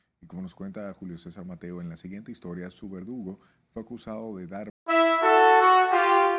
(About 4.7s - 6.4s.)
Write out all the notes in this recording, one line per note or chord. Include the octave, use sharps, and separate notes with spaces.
E4 E5
F#4 A4
F#4
F4 G4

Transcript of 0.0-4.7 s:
Y como nos cuenta Julio César Mateo en la siguiente historia, su verdugo fue acusado de dar